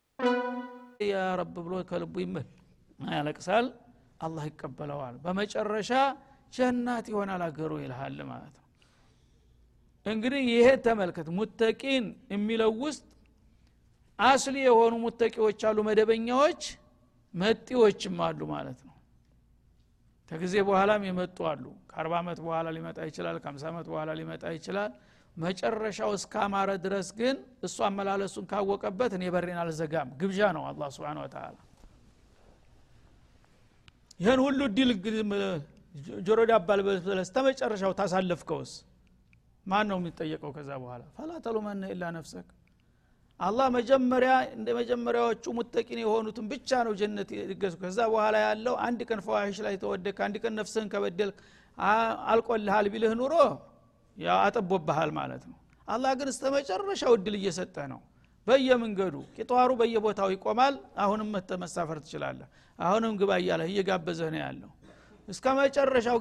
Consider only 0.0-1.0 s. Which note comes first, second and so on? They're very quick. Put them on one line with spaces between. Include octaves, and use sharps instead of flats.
C4 B3 B4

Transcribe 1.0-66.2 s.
ያ ረብ ብሎ ከልቡ ይመል ያለቅሳል። አላህ ይቀበለዋል። በመጨረሻ ጀናት ይሆናል አገሩ ይልሃል ማለት ነው። እንግዲህ ይሄ ተመልከት ሙተቂን የሚለው ውስጥ አስሊ የሆኑ ሙተቂዎች አሉ መደበኛዎች መጤዎችም አሉ ማለት ነው ከጊዜ በኋላም የመጡ አሉ። ከአርባ ዓመት በኋላ ሊመጣ ይችላል ከአምሳ ዓመት በኋላ ሊመጣ ይችላል። መጨረሻው እስካማረ ድረስ ግን እሱ አመላለሱን ካወቀበት እኔ በሬን አልዘጋም። ግብዣ ነው አላ ስብን ወተላ ይህን ሁሉ ድል ጆሮ ዳባል በለስ ተመጨረሻው ታሳለፍከውስ? ማን ነው የሚጠየቀው ከዛ በኋላ? ፈላ ተሉመነ ኢላ ነፍሰክ አላህ መጀመሪያ እንደ መጀመሪያዎቹ ሙተቂን የሆኑትን ብቻ ነው ጀነት ይገሱ ከዛ በኋላ ያለው አንድ ቀን ፈዋሂሽ ላይ ተወደክ አንድ ቀን ነፍስህን ከበደል አልቆልሃል ቢልህ ኑሮ ያው አጠቦብሃል ማለት ነው። አላህ ግን እስተ መጨረሻው እድል እየሰጠ ነው። በየመንገዱ ቂጧሩ በየቦታው ይቆማል። አሁንም መተ መሳፈር ትችላለህ። አሁንም ግባ እያለህ እየጋበዘህ ነው ያለው። እስከ መጨረሻው